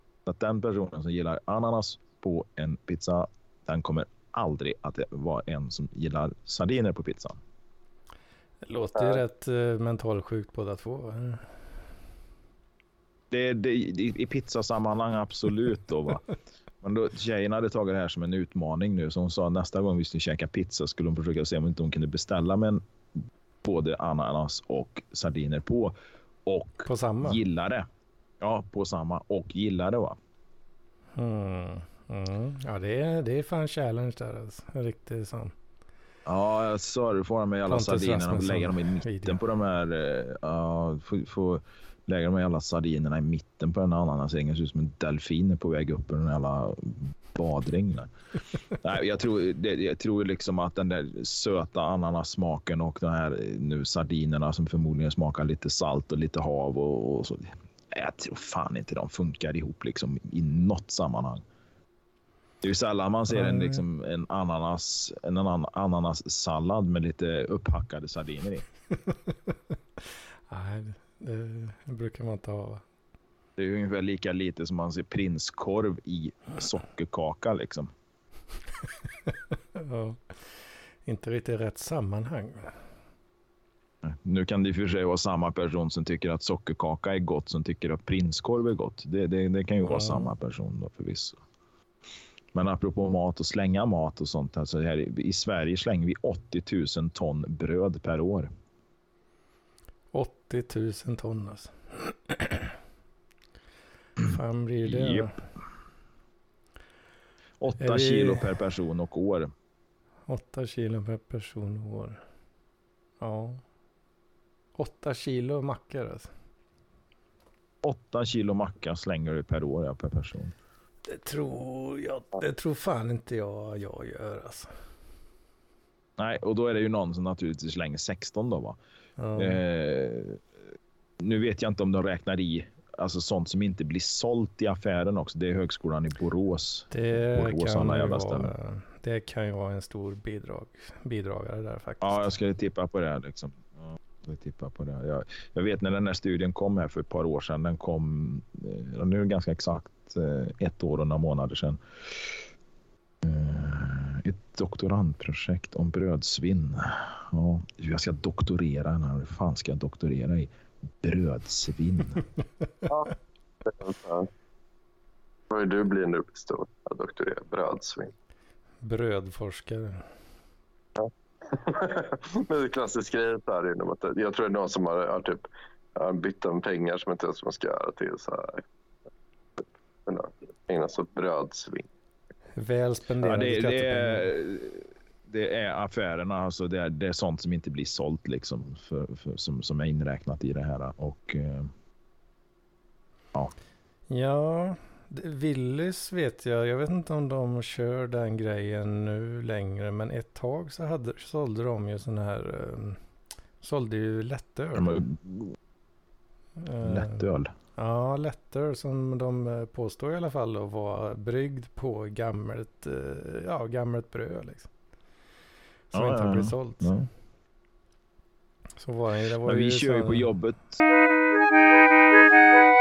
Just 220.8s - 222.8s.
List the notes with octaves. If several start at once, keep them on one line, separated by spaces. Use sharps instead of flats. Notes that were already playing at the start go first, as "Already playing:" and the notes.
Already playing: D#4 F5
B4
D#4
G#4
G#5
D#4 G5
B4
D#4
G#4
D#4 F#5
B4